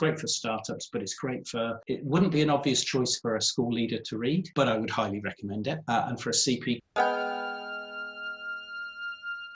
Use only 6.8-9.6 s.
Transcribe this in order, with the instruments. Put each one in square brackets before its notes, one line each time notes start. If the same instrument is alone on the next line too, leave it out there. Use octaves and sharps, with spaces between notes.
[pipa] G#3 B3 G5 [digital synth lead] F6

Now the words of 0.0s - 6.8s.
great for startups, but it's great for, it wouldn't be an obvious choice for a school leader to read, but I would highly recommend it. Uh, and for a CP